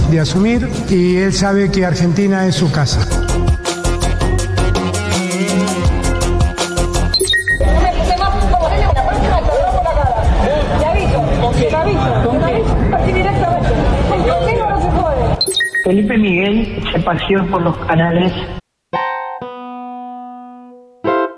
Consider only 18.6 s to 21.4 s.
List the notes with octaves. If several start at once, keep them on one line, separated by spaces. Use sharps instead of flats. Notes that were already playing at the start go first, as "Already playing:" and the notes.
C5 F#5 G5 A5 A#5
B3
E4 G4 A4 C5 F5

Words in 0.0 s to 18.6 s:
de asumir y él sabe que Argentina es su casa. Felipe Miguel se paseó por los canales